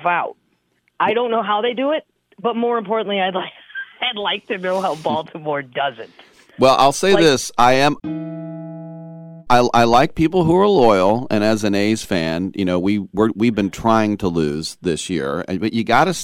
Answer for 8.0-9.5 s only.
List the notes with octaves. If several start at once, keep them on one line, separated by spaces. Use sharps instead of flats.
E3 D#4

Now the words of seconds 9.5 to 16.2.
I, I like people who are loyal, and as an A's fan, you know we we're, we've been trying to lose this year, but you gotta